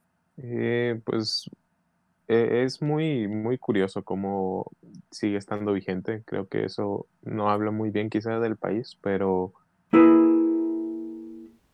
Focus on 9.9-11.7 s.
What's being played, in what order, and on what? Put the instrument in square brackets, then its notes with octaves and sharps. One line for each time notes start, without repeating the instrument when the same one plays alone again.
[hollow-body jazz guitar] A#3 E4 G#4 B4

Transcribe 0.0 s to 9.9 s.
Eh, pues eh, es muy, muy curioso cómo sigue estando vigente. Creo que eso no habla muy bien quizá del país, pero